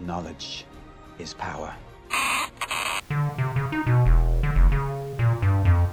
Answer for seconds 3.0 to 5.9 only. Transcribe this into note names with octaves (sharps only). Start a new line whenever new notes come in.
D3
C3
C#3
D#4
B2
E1
D3
F1
C#3
A#2
G2
F2